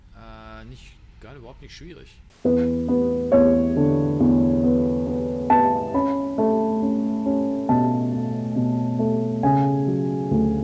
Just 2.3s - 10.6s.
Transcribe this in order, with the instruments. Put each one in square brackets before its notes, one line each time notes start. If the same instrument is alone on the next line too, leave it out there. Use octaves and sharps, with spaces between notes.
[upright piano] E2 B4
B3
E2 C#5
D3
E2
B3
B3
B3 A5
C#4 B5
A3
C#4
C#4
B2 A5
A3
B2
A3
C#3 G#5
F#3
D2